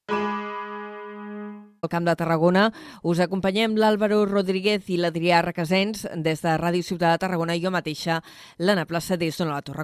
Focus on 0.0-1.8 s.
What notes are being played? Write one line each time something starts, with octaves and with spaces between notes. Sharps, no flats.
G#3 G#4 B5 D6 E7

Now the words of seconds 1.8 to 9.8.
al Camp de Tarragona. Us acompanyem l'Àlvaro Rodríguez i l'Adrià Requesens des de Ràdio Ciutat de Tarragona i jo mateixa, l'Anna Plaça, des d'Ona la Torre.